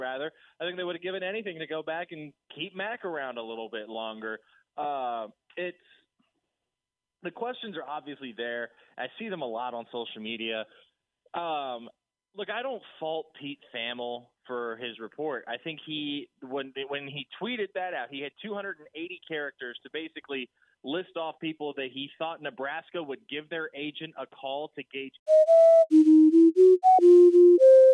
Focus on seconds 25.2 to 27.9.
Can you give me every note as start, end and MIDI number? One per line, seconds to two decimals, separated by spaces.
25.29 25.43 75
25.47 25.82 76
25.91 26.04 63
26.05 26.28 63
26.32 26.48 64
26.56 26.74 66
26.83 26.98 78
27.01 27.32 65
27.32 27.56 65
27.59 27.91 72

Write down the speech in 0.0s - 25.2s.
rather, I think they would have given anything to go back and keep Mack around a little bit longer. Uh, it's the questions are obviously there. I see them a lot on social media. Um, look, I don't fault Pete Thamel for his report. I think he when when he tweeted that out, he had 280 characters to basically list off people that he thought Nebraska would give their agent a call to gauge